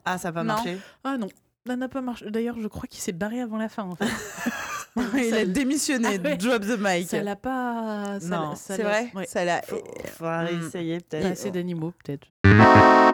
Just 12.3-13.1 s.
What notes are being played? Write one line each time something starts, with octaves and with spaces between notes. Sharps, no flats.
G2
G#2
A2 A3 C4 D#4 F#4
G#2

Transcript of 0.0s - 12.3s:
Ah, ça Non. marché. Ah non. Ça n'a pas marché. D'ailleurs, je crois qu'il s'est barré avant la fin. En fait. Il a démissionné. Ah ouais. Drop the mic. Ça l'a pas. ça Non, C'est l'a- vrai Ouais. Ça l'a. Faut, faudra Mm. réessayer Pas peut-être. assez d'animaux, peut-être.